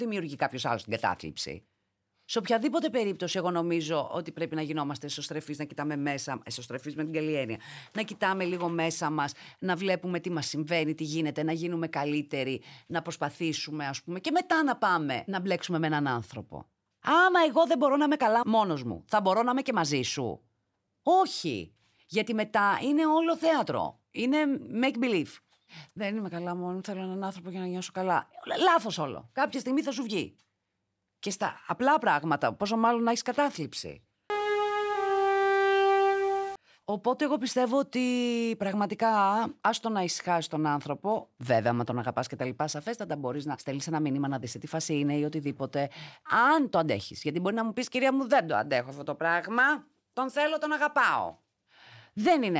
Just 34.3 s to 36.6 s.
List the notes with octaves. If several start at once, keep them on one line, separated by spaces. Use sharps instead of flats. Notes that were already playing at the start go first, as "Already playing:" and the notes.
Already playing: G#4
G4